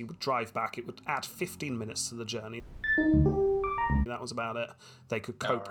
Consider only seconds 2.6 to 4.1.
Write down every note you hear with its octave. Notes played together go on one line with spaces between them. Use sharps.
A6
D#4
D2
G4
D6
A#5
C#2